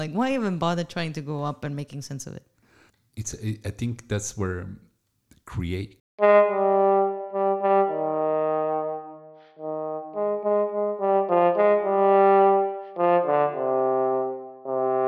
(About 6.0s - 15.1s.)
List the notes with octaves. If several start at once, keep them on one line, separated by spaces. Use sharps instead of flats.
G#3
G3
G3
G3
D#3
D#3
G#3
G#3
G#3
G3
F3
G#3
G3
F3
D3
C3
C3